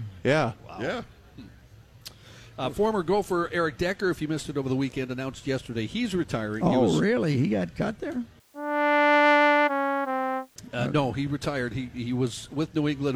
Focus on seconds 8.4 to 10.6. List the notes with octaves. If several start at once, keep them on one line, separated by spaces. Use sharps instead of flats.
D4
C#4
C4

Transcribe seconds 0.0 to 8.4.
Yeah. Yeah. Uh, former Gopher Eric Decker, if you missed it over the weekend, announced yesterday he's retiring. he Oh, was, really? He got cut there?